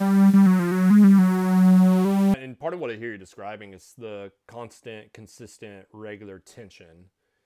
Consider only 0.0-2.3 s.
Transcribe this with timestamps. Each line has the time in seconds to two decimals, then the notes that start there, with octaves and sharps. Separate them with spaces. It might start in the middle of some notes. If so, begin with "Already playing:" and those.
Already playing: G3
0.33 G3
0.46 F#3
0.59 F3
0.72 F#3
0.90 G#3
1.04 G3
1.19 F#3
2.05 G3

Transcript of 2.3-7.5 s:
And part of what I hear you describing is the constant, consistent, regular tension